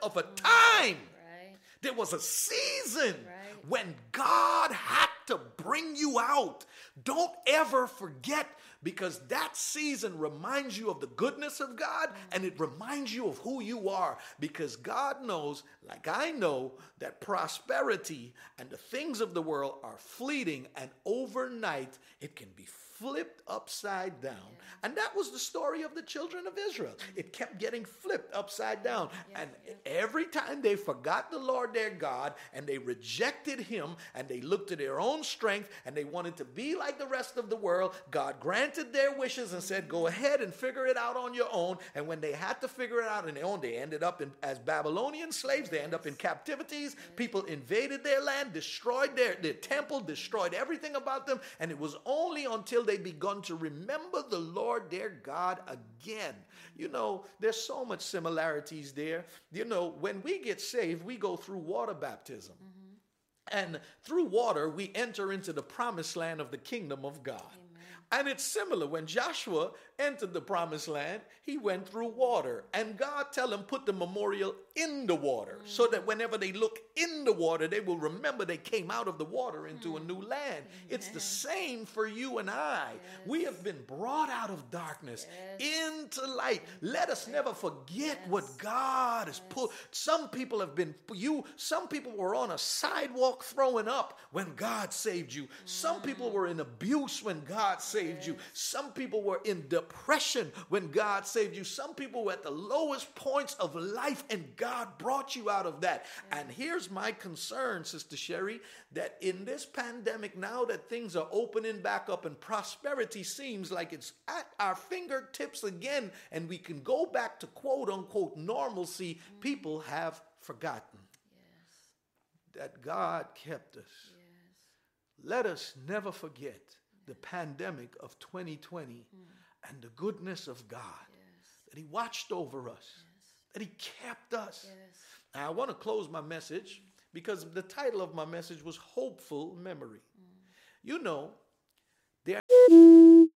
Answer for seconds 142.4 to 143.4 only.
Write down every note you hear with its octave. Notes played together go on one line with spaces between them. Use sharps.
B4
E4